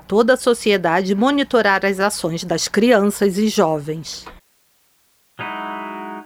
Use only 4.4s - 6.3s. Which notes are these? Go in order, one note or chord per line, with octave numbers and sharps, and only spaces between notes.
F#3 G#3 D#4 E4 F#4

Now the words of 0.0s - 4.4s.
toda a sociedade monitorar as ações das crianças e jovens.